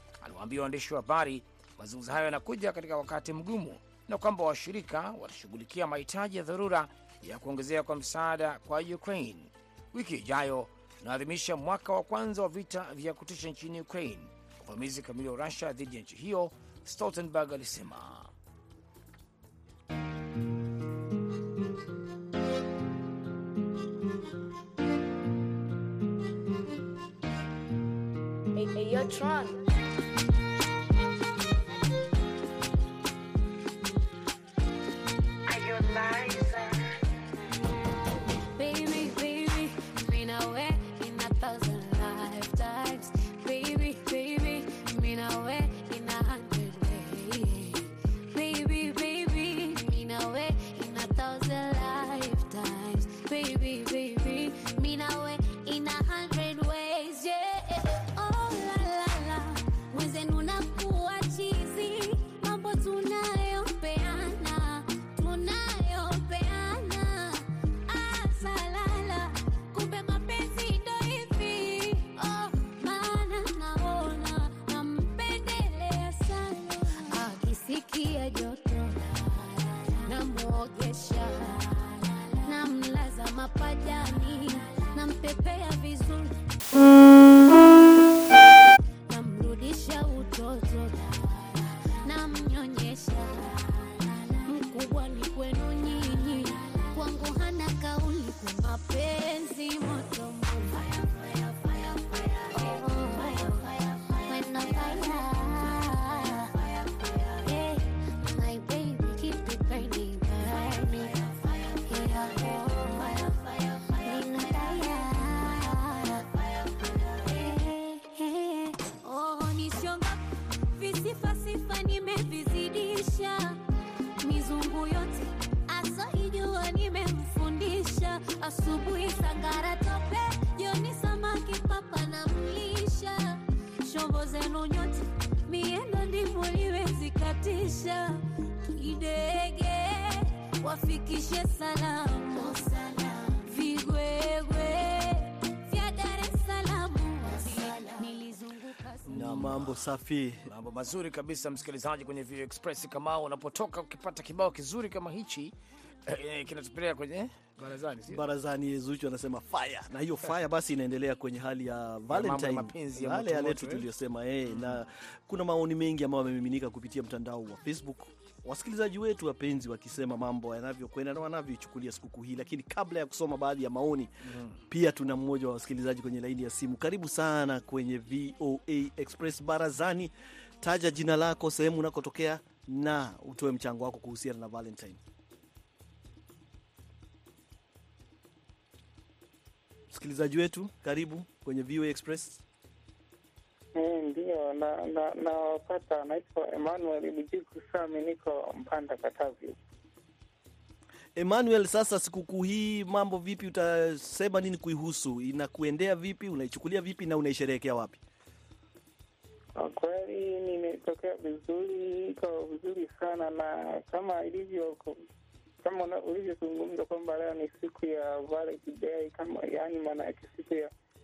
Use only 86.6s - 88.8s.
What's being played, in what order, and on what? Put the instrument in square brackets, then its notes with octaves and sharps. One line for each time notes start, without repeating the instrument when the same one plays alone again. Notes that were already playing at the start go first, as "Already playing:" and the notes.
[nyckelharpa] C#4
E4
G5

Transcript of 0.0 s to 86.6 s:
aliwaambia waandishi wa habari mazungumzo hayo yanakuja katika wakati mgumu na kwamba washirika watashughulikia mahitaji ya dharura ya kuongezea kwa msaada kwa Ukraine. Wiki ijayo inaadhimisha mwaka wa kwanza wa vita vya kutisha nchini Ukraine, uvamizi kamili wa Rusia dhidi ya nchi hiyo, Stoltenberg alisema. Tron. Nampepea vizuri